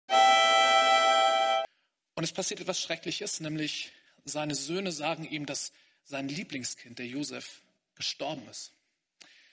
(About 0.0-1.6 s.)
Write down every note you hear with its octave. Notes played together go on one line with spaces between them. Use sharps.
E5 G5